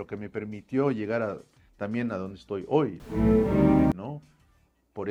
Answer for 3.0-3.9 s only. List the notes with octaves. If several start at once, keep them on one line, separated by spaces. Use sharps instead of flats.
B1 A2 E3 A3
D2 C3 D#3 G3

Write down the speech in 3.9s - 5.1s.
¿no? Por